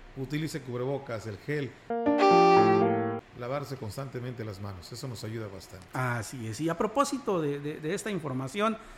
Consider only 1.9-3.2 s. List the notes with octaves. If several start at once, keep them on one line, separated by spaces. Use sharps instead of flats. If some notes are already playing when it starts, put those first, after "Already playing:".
Already playing: A#3
D4
G4
F3
A2
A#3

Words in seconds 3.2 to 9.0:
lavarse constantemente las manos. Eso nos ayuda bastante. Así es. Y a propósito de, esta información,